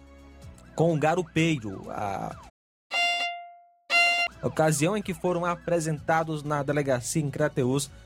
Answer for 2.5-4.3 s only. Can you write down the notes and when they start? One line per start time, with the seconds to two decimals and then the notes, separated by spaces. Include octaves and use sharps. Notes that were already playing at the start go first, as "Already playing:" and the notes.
2.92 F5
3.90 F5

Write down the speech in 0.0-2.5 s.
com um garupeiro, a